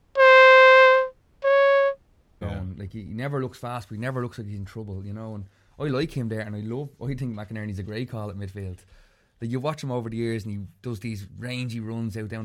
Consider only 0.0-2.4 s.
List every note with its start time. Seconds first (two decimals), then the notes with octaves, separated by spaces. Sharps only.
0.18 C5
1.45 C#5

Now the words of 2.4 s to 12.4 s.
Yeah. going. Like he, he never looks fast, but he never looks like he's in trouble, you know. And I like him there, and I love. I think McInerney's a great call at midfield. Like you watch him over the years, and he does these rangy runs out down